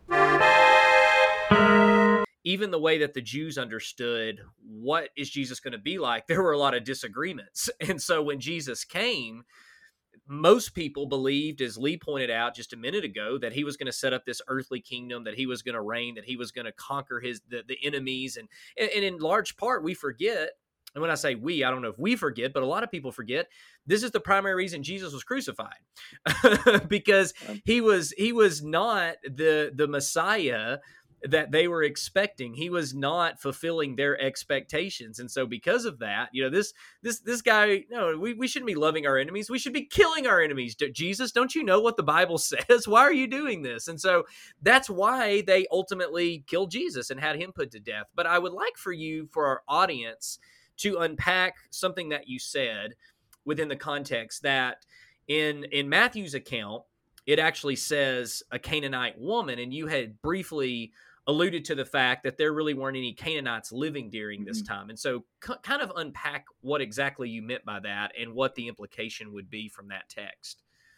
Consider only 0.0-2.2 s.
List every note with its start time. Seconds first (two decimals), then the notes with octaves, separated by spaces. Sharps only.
0.11 D3 F4 G4
0.40 A4 C5 D#5 G#5
1.51 G#3 A#4 E5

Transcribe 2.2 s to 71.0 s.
even the way that the Jews understood what is Jesus going to be like, there were a lot of disagreements. And so when Jesus came, most people believed, as Lee pointed out just a minute ago, that he was going to set up this earthly kingdom, that he was going to reign, that he was going to conquer his the, the enemies, and, and and in large part we forget. And when I say we, I don't know if we forget, but a lot of people forget. This is the primary reason Jesus was crucified, because he was he was not the the Messiah that they were expecting. He was not fulfilling their expectations. And so because of that, you know, this this this guy, no, we, we shouldn't be loving our enemies. We should be killing our enemies. Jesus, don't you know what the Bible says? Why are you doing this? And so that's why they ultimately killed Jesus and had him put to death. But I would like for you, for our audience, to unpack something that you said within the context that in in Matthew's account, it actually says a Canaanite woman, and you had briefly alluded to the fact that there really weren't any Canaanites living during this mm-hmm. time. And so, c- kind of unpack what exactly you meant by that and what the implication would be from that text.